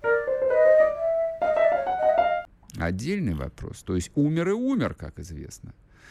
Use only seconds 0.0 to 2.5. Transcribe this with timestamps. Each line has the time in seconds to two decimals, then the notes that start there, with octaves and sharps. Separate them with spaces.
0.03 A#4 D5
0.27 C5
0.42 C5
0.50 B4 D#5
0.65 C5
0.80 D5
0.95 E5
1.41 D#5 F5
1.53 D#5
1.56 E5
1.64 D5
1.72 F5
1.76 C#5
1.87 F#5
1.99 D#5
2.02 F#5
2.10 E5
2.18 D#5 F5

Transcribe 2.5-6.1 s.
Отдельный вопрос. То есть умер и умер, как известно.